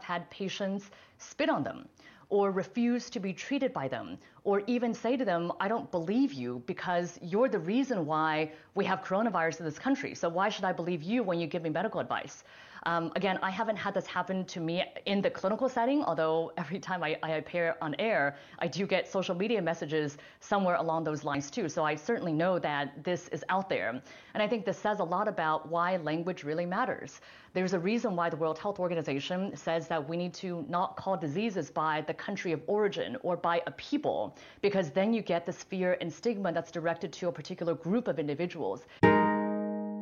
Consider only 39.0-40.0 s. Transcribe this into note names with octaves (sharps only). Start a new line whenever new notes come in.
G#3 D#4 A#4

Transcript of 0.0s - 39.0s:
had patients spit on them or refuse to be treated by them or even say to them, I don't believe you because you're the reason why we have coronavirus in this country. So why should I believe you when you give me medical advice? Um, again, I haven't had this happen to me in the clinical setting, although every time I, I appear on air, I do get social media messages somewhere along those lines too. So I certainly know that this is out there. And I think this says a lot about why language really matters. There's a reason why the World Health Organization says that we need to not call diseases by the country of origin or by a people, because then you get this fear and stigma that's directed to a particular group of individuals.